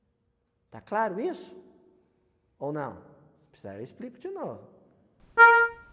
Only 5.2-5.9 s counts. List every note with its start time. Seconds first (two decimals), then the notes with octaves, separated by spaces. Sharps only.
5.39 A#4